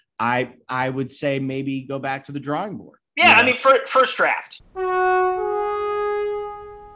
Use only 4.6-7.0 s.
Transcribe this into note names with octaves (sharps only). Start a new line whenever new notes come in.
F#4
G#4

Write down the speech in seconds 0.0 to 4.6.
I I would say maybe go back to the drawing board. Yeah, you I mean, fir- first draft.